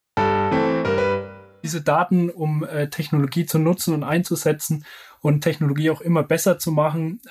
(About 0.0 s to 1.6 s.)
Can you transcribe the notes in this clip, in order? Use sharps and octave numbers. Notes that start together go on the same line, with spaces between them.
G2 A4
E3 A3 C4
G2 A#4
B4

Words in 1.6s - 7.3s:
diese Daten, um äh, Technologie zu nutzen und einzusetzen und Technologie auch immer besser zu machen.